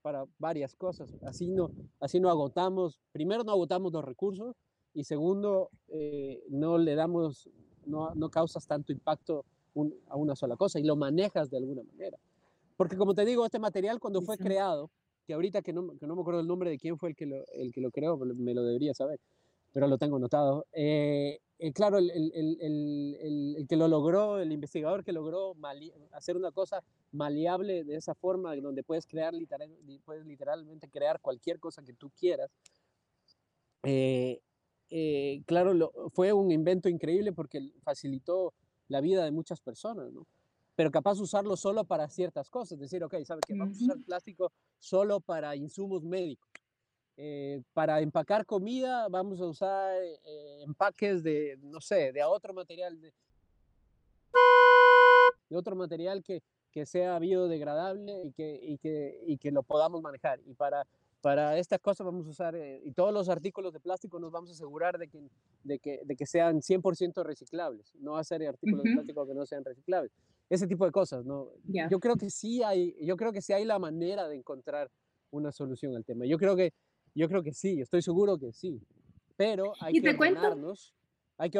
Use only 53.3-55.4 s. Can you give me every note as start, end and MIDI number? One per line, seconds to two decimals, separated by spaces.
54.36 55.28 71
54.36 55.28 84
54.36 55.28 90